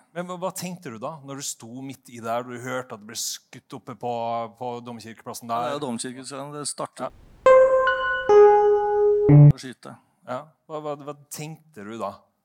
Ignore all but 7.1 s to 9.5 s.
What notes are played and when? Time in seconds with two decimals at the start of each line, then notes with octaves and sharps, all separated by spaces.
7.46 C5
7.87 F#6
8.29 G#4
9.29 D3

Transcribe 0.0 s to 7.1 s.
Men Hva tenkte du da, når du sto midt i der? Du hørte at det ble skutt oppe på, på domkirkeplassen der? Ja, domkirkeplassen, det startet ja.